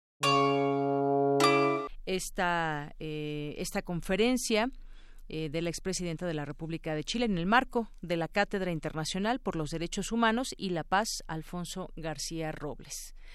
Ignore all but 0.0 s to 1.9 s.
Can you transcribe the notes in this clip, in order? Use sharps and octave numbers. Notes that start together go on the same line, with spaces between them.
C#3 C#5 D6
E4 D6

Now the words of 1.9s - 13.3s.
esta, esta conferencia eh, de la expresidenta de la República de Chile en el marco de la Cátedra Internacional por los Derechos Humanos y la Paz, Alfonso García Robles.